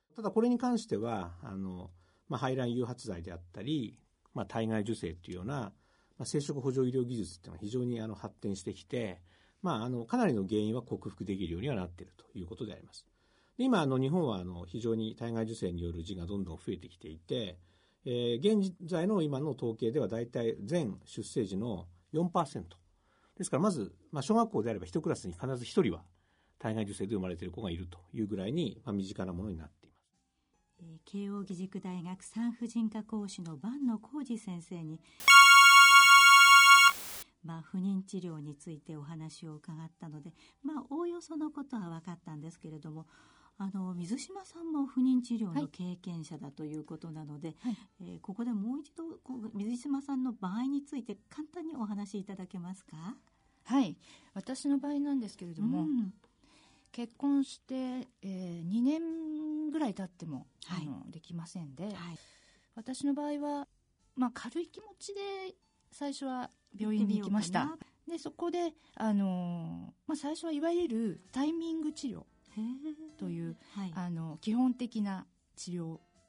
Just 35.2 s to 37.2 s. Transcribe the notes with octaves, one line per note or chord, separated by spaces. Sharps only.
C#6 F6